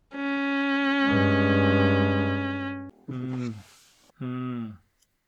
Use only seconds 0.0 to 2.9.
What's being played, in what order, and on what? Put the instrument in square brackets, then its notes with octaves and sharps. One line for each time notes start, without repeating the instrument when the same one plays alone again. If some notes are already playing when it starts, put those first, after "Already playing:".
[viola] C#4
[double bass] G2 G#3